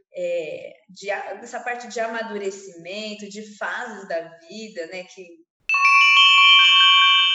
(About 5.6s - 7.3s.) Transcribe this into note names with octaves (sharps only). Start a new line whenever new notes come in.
C#6 E7
D7
C#6
F#7
C#6 G7
C#6
G7
G6
F#7
G6
G6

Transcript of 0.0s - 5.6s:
é, de, dessa parte de amadurecimento, de fases da vida, né? Que